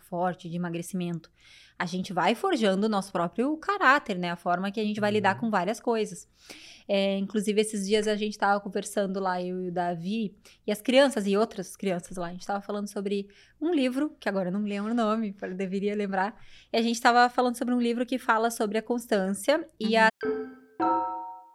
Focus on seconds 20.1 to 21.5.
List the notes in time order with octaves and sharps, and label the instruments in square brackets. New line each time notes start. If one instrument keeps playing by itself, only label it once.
[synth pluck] C4 A4 G6
[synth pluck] E4 C5 E6 [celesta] F#5 A#5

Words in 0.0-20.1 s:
forte, de emagrecimento. A gente vai forjando o nosso próprio caráter, né? A forma que a gente vai lidar com várias coisas. É, inclusive, esses dias a gente estava conversando lá, eu e o Davi, e as crianças e outras crianças lá. A gente estava falando sobre um livro, que agora eu não me lembro o nome, eu deveria lembrar. E a gente estava falando sobre um livro que fala sobre a constância e a